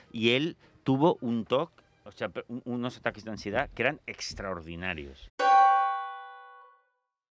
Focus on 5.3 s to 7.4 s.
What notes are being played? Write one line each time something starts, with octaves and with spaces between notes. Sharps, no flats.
B4 C#5 G5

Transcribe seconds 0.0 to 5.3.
Y él tuvo un TOC, o sea, unos ataques de ansiedad que eran extraordinarios.